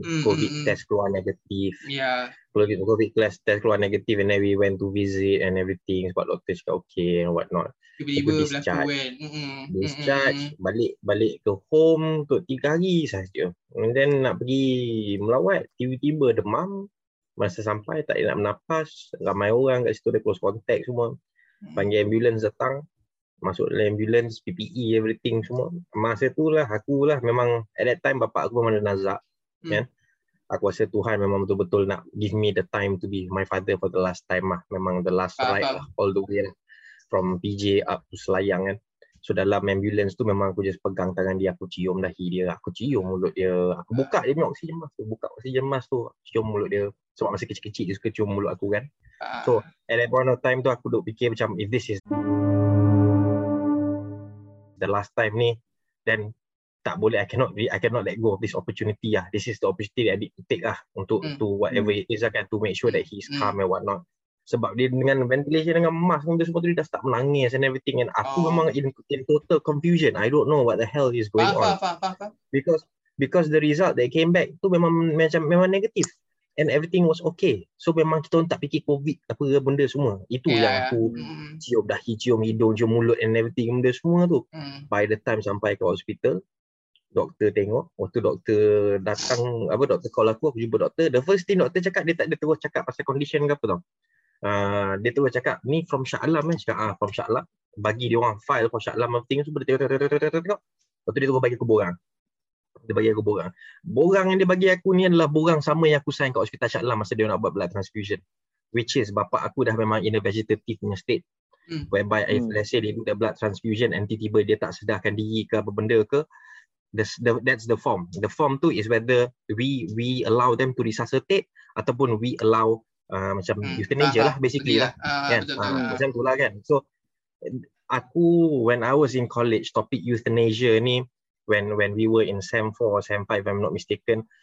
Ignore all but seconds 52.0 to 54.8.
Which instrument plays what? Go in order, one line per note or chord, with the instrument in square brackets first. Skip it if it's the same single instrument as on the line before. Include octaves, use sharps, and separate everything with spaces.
[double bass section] G#2 C#3 [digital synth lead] D4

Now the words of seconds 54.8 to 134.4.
the last time ni then tak boleh I cannot I cannot let go of this opportunity lah. This is the opportunity that I need to take lah untuk Hmm. to whatever it is lah kan to make sure that he's Hmm. calm and whatnot. Sebab dia dengan ventilation dengan mask dia semua tu dia dah start menangis and everything and aku Oh. memang in, in total confusion. I don't know what the hell is going faham, on faham, faham, faham. because because the result that came back tu memang macam memang negatif and everything was okay. So memang kita orang tak fikir covid apa benda semua. Itu Ya, yang ya. aku Mm, cium dahi, cium hidung, cium mulut and everything benda semua tu. mm. By the time sampai ke hospital, doktor tengok, waktu doktor datang, apa doktor call aku, aku jumpa doktor. The first thing doktor cakap, dia tak ada terus cakap pasal condition ke apa tau. Uh, dia terus cakap, ni from Shah Alam kan? Cakap, ah from Shah Alam. Bagi dia orang file from Shah Alam everything semua, dia tengok, tengok, tengok, tengok. Lepas tu dia terus bagi aku borang. Dia bagi aku borang. Borang yang dia bagi aku ni adalah borang sama yang aku sign kat hospital Shah Alam masa dia nak buat blood transfusion. Which is bapak aku dah memang in a vegetative punya state. Hmm. Whereby if Hmm. let's say they do the blood transfusion and tiba-tiba dia tak sedarkan diri ke apa benda ke, the, the, that's the form. The form tu is whether we we allow them to resuscitate ataupun we allow uh, macam Hmm, euthanasia faham, lah basically lah. Ah, kan? betul, Ah, betul. macam tu lah kan. So aku when I was in college topic euthanasia ni when when we were in SEM 4 or SEM 5 if I'm not mistaken